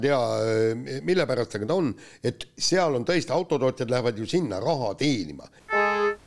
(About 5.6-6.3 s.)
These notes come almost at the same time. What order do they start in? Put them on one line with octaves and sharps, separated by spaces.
A4 G#3 G#4